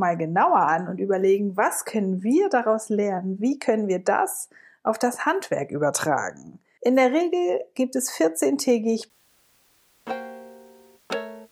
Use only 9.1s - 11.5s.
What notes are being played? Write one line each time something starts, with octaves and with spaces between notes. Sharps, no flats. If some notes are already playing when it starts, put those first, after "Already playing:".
A#3 F#4 G4 C5 G5
A3 G#4 A#4 C#5 E5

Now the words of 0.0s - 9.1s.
mal genauer an und überlegen, was können wir daraus lernen? Wie können wir das auf das Handwerk übertragen? In der Regel gibt es 14-tägig